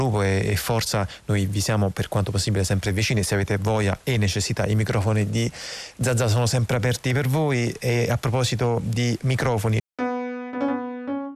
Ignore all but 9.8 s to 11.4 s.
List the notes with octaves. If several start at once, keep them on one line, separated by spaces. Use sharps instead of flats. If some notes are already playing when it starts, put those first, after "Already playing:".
B3
B3
C#4
B3
C#4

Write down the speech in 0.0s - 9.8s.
lupo e, e forza noi vi siamo per quanto possibile sempre vicini, se avete voglia e necessità i microfoni di Zazza sono sempre aperti per voi e a proposito di microfoni